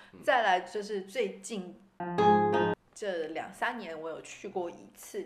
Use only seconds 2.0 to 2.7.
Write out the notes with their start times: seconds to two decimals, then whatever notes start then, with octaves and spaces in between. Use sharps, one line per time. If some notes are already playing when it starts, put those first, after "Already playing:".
Already playing: F3
2.18 G#2 G#4
2.52 F3 D#4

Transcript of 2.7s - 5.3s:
这两三年，我有去过一次。